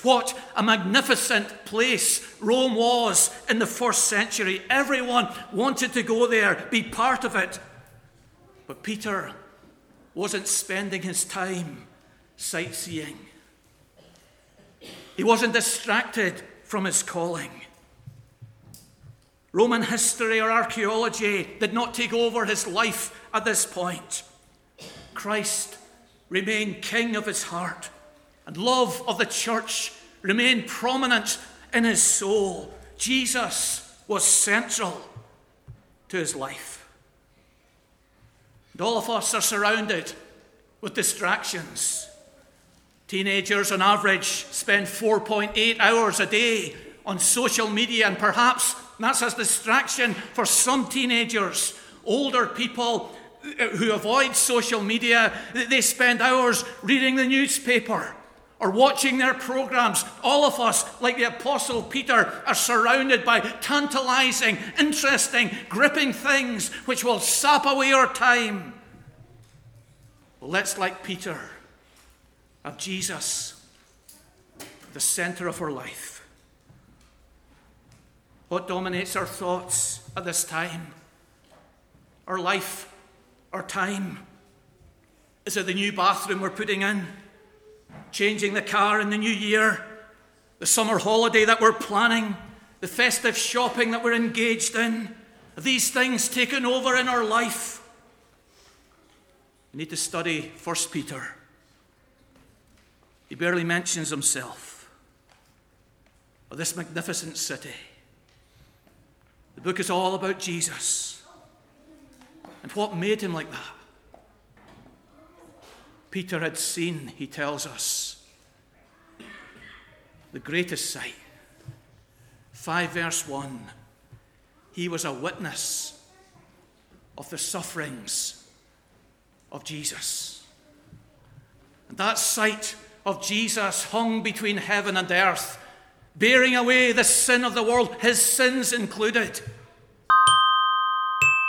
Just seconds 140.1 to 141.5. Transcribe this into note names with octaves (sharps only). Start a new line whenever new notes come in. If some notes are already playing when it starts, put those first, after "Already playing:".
Already playing: C6 D#6 G6
G7
E7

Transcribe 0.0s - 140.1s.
What a magnificent place Rome was in the first century. Everyone wanted to go there, be part of it. But Peter wasn't spending his time sightseeing. He wasn't distracted from his calling. Roman history or archaeology did not take over his life at this point. Christ remained king of his heart, and love of the church remained prominent in his soul. Jesus was central to his life. And all of us are surrounded with distractions. Teenagers, on average, spend 4.8 hours a day on social media, and perhaps that's a distraction for some teenagers. Older people who avoid social media, they spend hours reading the newspaper or watching their programs. All of us, like the Apostle Peter, are surrounded by tantalizing, interesting, gripping things which will sap away our time. Well, let's, like Peter, have Jesus the center of our life. What dominates our thoughts at this time? Our life, our time? Is it the new bathroom we're putting in? Changing the car in the new year, the summer holiday that we're planning, the festive shopping that we're engaged in, these things taken over in our life. We need to study 1 Peter. He barely mentions himself or this magnificent city. The book is all about Jesus and what made him like that. Peter had seen, he tells us, the greatest sight. 5 verse 1 He was a witness of the sufferings of Jesus. And that sight of Jesus hung between heaven and earth, bearing away the sin of the world, his sins included,